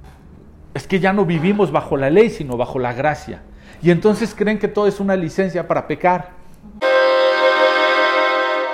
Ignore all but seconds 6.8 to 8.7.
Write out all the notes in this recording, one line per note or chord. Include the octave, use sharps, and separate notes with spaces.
D#4 F4 G4 C5 E5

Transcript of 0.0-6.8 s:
es que ya no vivimos bajo la ley, sino bajo la gracia. Y entonces creen que todo es una licencia para pecar.